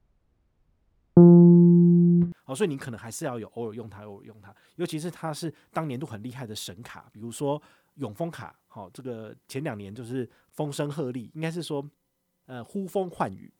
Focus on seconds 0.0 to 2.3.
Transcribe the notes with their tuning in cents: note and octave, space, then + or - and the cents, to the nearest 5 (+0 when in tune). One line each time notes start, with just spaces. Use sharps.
F3 -15